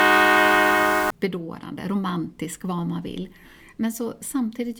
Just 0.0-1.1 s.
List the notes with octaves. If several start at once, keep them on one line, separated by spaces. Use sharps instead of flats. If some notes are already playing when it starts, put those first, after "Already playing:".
Already playing: G#3 D#4 F#4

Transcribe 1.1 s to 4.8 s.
bedårande, romantisk, vad man vill. Men så samtidigt